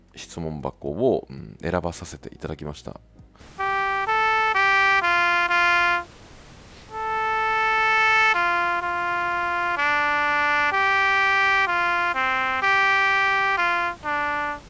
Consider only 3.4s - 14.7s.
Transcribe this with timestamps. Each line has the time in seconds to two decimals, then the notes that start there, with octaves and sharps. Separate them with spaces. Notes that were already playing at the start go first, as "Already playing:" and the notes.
3.60 G4
4.07 A4
4.55 G4
5.02 F4
5.49 F4
6.92 A4
8.34 F4
8.82 F4
9.77 D4
10.72 G4
11.67 F4
12.15 C4
12.62 G4
13.58 F4
14.05 D4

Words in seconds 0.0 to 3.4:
質問箱を、うん、選ばさせていただきました。